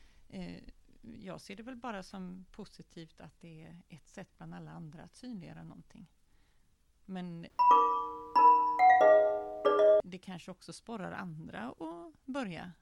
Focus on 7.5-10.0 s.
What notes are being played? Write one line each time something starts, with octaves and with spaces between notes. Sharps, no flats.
B5
D#4 A#4 D6
D#4 A#4 B5
F#5
F5
D#4 G#4 B4 D#5
D#4 G#4 B4 D5
D#5